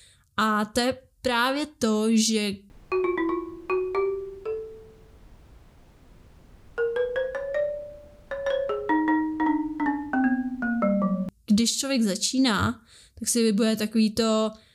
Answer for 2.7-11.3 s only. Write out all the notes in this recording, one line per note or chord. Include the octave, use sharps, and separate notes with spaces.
F#4
F4
E4
F4
F#4
G4
A4
A#4
B4
C5
C#5
D5
C#5
C#5
C5
G#4
D#4
D#4
D#4
D4
D4
C#4
C4
B3
A#3
G3
F#3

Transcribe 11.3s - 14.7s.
když člověk začíná, tak si vybuje takový to